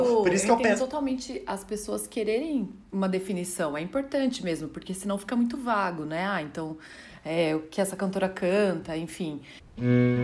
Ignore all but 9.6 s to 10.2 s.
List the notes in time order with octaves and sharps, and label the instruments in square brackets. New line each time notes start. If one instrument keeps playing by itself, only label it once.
[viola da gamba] B2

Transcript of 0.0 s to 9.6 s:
bom. Por isso que eu entendo penso- totalmente as pessoas quererem uma definição. É importante mesmo, porque senão fica muito vago, né? Ah, então, é, o que essa cantora canta, enfim.